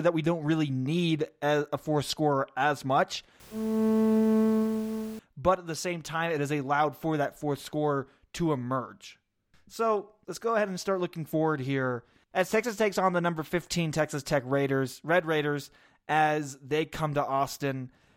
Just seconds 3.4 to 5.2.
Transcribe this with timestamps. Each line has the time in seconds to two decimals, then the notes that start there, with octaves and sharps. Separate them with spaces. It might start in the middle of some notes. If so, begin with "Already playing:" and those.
3.55 A3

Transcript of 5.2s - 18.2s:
But at the same time, it has allowed for that fourth scorer to emerge. So let's go ahead and start looking forward here as Texas takes on the number 15 Texas Tech Raiders, Red Raiders, as they come to Austin.